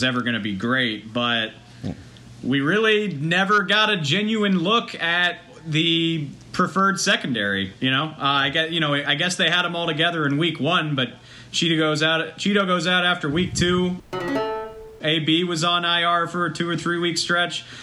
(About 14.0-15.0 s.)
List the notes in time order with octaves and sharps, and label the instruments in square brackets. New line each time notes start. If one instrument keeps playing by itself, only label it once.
[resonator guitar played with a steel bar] F#3
F3
C#4
A3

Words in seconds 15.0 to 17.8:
AB was on IR for a two or three week stretch,